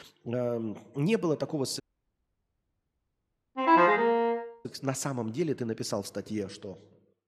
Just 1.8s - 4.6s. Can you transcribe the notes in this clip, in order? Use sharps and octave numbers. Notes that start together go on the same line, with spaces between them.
C4
E4
F3
G#3
A#3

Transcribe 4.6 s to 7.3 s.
на самом деле ты написал в статье, что